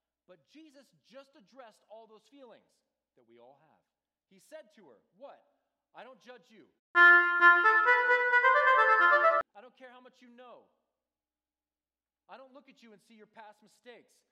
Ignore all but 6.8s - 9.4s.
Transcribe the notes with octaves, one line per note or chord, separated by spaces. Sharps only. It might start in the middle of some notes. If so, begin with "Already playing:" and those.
F4
F4
A4
B4
B4
B4
C5
D5
C5
A4
A4
F4
D5
E5